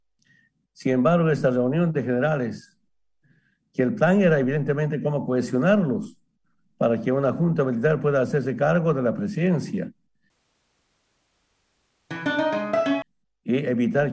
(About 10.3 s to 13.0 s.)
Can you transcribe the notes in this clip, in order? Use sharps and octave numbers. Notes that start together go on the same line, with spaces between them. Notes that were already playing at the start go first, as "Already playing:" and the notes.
E3
D4
D#4
G#3
E5
C#4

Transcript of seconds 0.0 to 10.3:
Sin embargo, esta reunión de generales, que el plan era evidentemente cómo cohesionarlos para que una junta militar pueda hacerse cargo de la presidencia